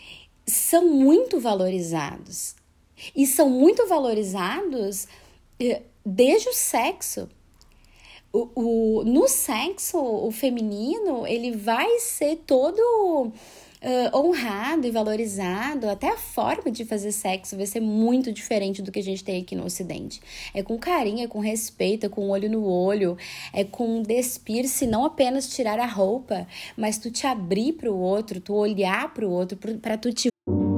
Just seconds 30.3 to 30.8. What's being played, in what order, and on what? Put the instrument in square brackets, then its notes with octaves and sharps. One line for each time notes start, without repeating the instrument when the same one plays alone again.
[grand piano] G2 F#3 A#3 D4 F#4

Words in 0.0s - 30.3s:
são muito valorizados. E são muito valorizados eh, desde o sexo. O, o, no sexo, o feminino, ele vai ser todo uh, honrado e valorizado, até a forma de fazer sexo vai ser muito diferente do que a gente tem aqui no Ocidente. É com carinho, é com respeito, é com olho no olho, é com despir-se, não apenas tirar a roupa, mas tu te abrir para o outro, tu olhar para o outro, para tu te